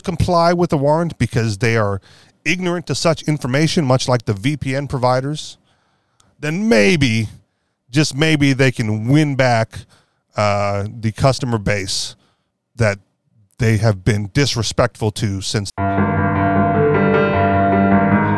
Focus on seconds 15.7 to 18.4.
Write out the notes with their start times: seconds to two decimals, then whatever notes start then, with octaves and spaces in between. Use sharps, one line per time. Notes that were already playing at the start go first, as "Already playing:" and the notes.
15.78 G2
15.98 G#1
16.17 G2
16.35 G2
16.56 G#1
16.74 D3
16.94 G3
17.14 G3
17.33 G2
17.53 G2
17.72 G3
17.91 G#1
18.11 G#2